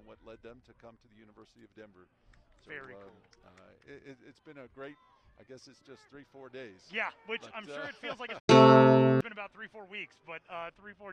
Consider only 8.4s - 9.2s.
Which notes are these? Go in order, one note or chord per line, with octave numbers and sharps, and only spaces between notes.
C3 A3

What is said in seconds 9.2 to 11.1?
been about three, four weeks, but uh, three, four